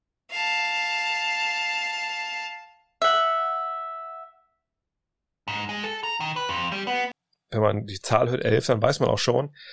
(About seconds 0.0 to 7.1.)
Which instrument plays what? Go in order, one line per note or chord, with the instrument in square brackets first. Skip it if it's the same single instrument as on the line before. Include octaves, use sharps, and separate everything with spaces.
[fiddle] F5 A5
[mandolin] E5 F#5
[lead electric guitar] G#2
G#3
A4
A#5
D#3
B4
F2
G3
B3